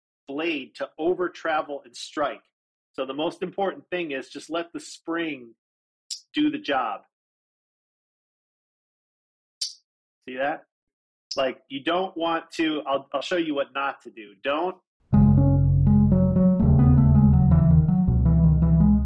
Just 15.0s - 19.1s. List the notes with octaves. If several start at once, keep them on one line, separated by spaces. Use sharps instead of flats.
G#1 F#2 C#3 G#3
C#4
G#3
F#3
F#3
E1 D#2 C#3 A3
B3
A3
G#3
F#3
E3
D#3
F#3
C#2 B2
E3
D#3
E3
G#3